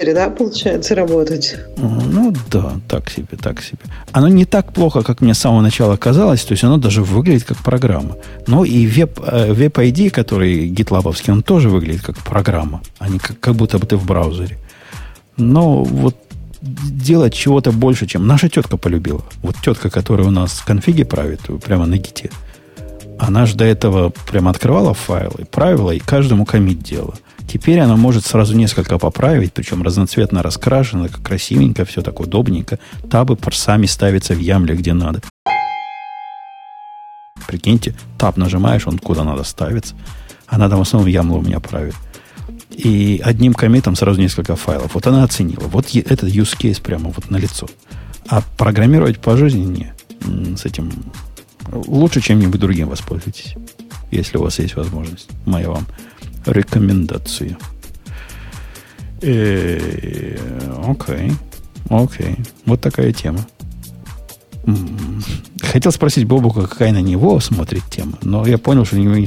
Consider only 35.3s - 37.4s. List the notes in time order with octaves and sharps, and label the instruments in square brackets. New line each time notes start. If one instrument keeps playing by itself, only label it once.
[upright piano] G5 G#5 C7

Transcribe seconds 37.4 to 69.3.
Прикиньте, таб нажимаешь, он куда надо ставится. Она там в основном ямлу у меня правит. И одним комитом сразу несколько файлов. Вот она оценила. Вот этот use case прямо вот на лицо. А программировать по жизни не. С этим лучше чем-нибудь другим воспользуйтесь если у вас есть возможность. Моя вам рекомендация. Э, окей. Окей. Вот такая тема. Хотел спросить Бобука, какая на него смотрит тема, но я понял, что на него не